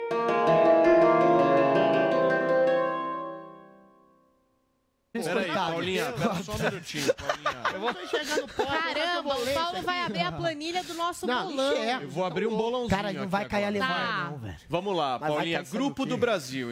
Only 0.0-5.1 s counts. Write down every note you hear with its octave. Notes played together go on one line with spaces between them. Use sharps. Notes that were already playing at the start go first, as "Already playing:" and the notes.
Already playing: A#4
A#3
G#3
E3
E3
F4
A#3
C#3
C#3
E3
G3
G3
C4
C4
C4
C#5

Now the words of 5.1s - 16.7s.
Peraí. Paulinha, pera só um minutinho, Paulinha. Eu não tô enxergando o pote. Caramba, o Paulo vai abrir a planilha do nosso Não, bolão. enxerga. Eu vou abrir um bolãozinho Cara, não vai cair a agora. Alemanha, Tá. não, velho. Vamos lá, Mas vai Paulinha. Grupo do Brasil.